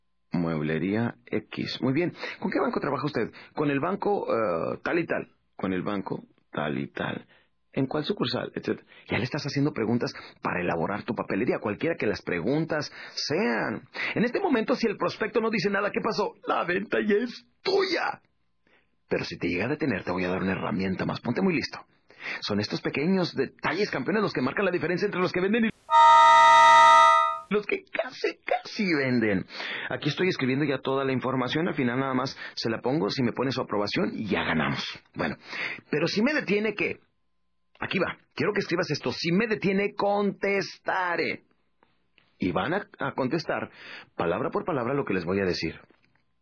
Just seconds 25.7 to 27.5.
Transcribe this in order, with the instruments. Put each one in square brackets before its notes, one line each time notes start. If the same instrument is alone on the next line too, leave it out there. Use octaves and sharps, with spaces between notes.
[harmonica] E5 A#5 D#6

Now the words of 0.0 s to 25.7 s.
Mueblería X. Muy bien. ¿Con qué banco trabaja usted? Con el banco eh, tal y tal. Con el banco tal y tal. ¿En cuál sucursal? Etcétera. Ya le estás haciendo preguntas para elaborar tu papelería, cualquiera que las preguntas sean. En este momento, si el prospecto no dice nada, ¿qué pasó? La venta ya es tuya. Pero si te llega a detener, te voy a dar una herramienta más. Ponte muy listo. Son estos pequeños detalles, campeones, los que marcan la diferencia entre los que venden y